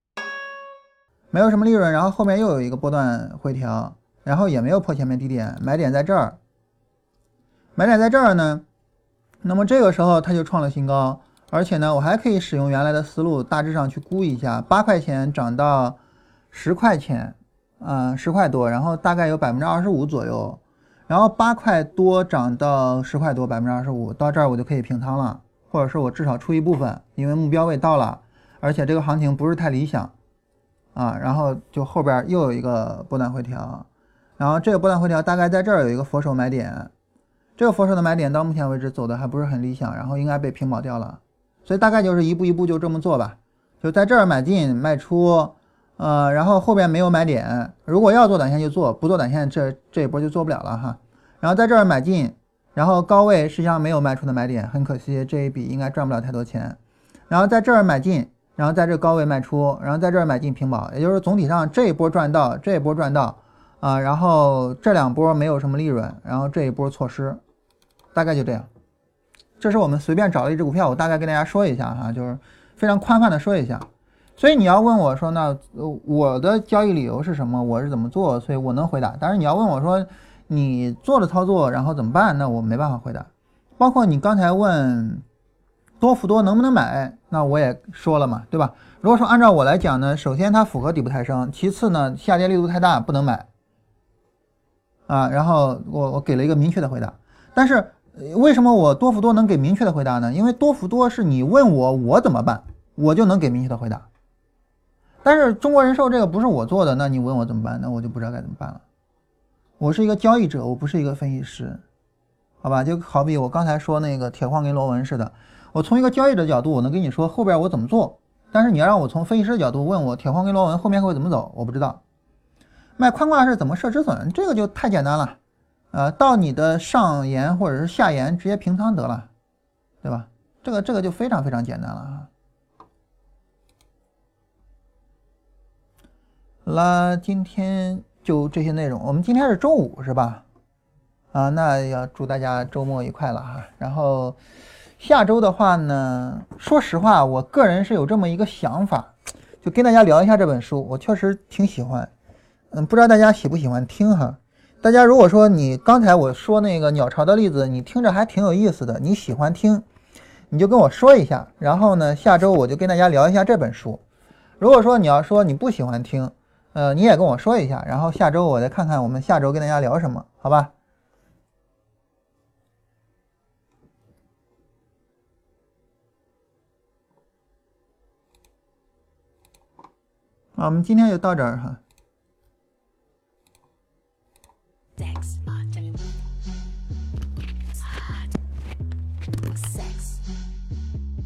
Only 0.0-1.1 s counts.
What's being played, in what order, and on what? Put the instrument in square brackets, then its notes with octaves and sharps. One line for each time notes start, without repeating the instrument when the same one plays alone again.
[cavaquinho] C#5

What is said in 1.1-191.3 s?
没有什么利润，然后后面又有一个波段回调，然后也没有破前面低点，买点在这儿，买点在这儿呢，那么这个时候它就创了新高，而且呢，我还可以使用原来的思路，大致上去估一下，八块钱涨到十块钱，啊，十块多，然后大概有百分之二十五左右。然后八块多涨到十块多，百分之二十五，到这儿我就可以平仓了，或者是我至少出一部分，因为目标位到了，而且这个行情不是太理想，啊，然后就后边又有一个波段回调，然后这个波段回调大概在这儿有一个佛手买点，这个佛手的买点到目前为止走的还不是很理想，然后应该被平保掉了，所以大概就是一步一步就这么做吧，就在这儿买进卖出，呃，然后后边没有买点，如果要做短线就做，不做短线这这一波就做不了了哈。然后在这儿买进，然后高位实际上没有卖出的买点，很可惜这一笔应该赚不了太多钱。然后在这儿买进，然后在这高位卖出，然后在这儿买进平保，也就是总体上这一波赚到，这一波赚到啊，然后这两波没有什么利润，然后这一波错失，大概就这样。这是我们随便找了一只股票，我大概跟大家说一下哈，就是非常宽泛的说一下。所以你要问我说，那我的交易理由是什么？我是怎么做？所以我能回答。但是你要问我说，你做的操作然后怎么办？那我没办法回答。包括你刚才问多福多能不能买，那我也说了嘛，对吧？如果说按照我来讲呢，首先它符合底部抬升，其次呢下跌力度太大不能买啊。然后我我给了一个明确的回答，但是。为什么我多福多能给明确的回答呢？因为多福多是你问我我怎么办，我就能给明确的回答。但是中国人寿这个不是我做的，那你问我怎么办？那我就不知道该怎么办了。我是一个交易者，我不是一个分析师，好吧？就好比我刚才说那个铁矿跟螺纹似的，我从一个交易者角度，我能跟你说后边我怎么做。但是你要让我从分析师的角度问我铁矿跟螺纹后面会怎么走，我不知道。卖宽挂是怎么设止损？这个就太简单了。呃，到你的上沿或者是下沿直接平仓得了，对吧？这个这个就非常非常简单了啊。好了，今天就这些内容。我们今天是周五是吧？啊，那要祝大家周末愉快了哈。然后下周的话呢，说实话，我个人是有这么一个想法，就跟大家聊一下这本书，我确实挺喜欢。嗯，不知道大家喜不喜欢听哈。大家如果说你刚才我说那个鸟巢的例子，你听着还挺有意思的，你喜欢听，你就跟我说一下，然后呢，下周我就跟大家聊一下这本书。如果说你要说你不喜欢听，呃，你也跟我说一下，然后下周我再看看我们下周跟大家聊什么，好吧？好，我们今天就到这儿哈。